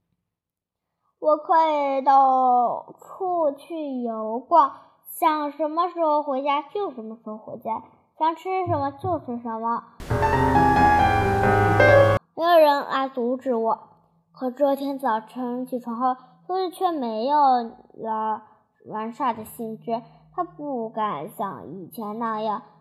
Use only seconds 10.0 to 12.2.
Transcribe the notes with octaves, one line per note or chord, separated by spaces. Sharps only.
E1
A5
C3 A#5
E3 G#5
E2 G#5
G#2 G5
G3
G#2
E3
C5
G#2 C#5